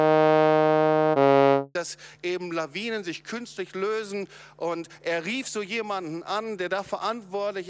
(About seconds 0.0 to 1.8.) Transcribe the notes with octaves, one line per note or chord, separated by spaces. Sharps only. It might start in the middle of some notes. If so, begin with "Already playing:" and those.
Already playing: D#3
C#3